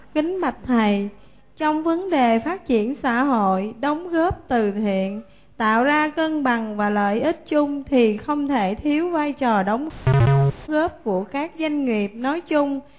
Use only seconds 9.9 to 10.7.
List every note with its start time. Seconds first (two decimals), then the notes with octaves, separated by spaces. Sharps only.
10.07 C3
10.13 C#3
10.20 A#2
10.27 C#3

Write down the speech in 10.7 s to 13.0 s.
góp của các doanh nghiệp nói chung